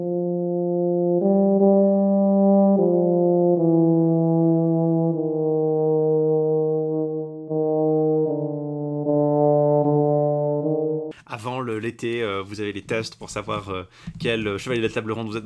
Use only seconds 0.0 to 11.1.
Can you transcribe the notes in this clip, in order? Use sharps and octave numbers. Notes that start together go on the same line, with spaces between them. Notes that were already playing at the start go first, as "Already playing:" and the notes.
Already playing: F3
G3
G3
F3
E3
D#3
D#3
D3
D3
D3
D#3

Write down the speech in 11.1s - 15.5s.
avant l'été. vous avez les tests pour savoir quel chevalier de la table ronde vous êtes.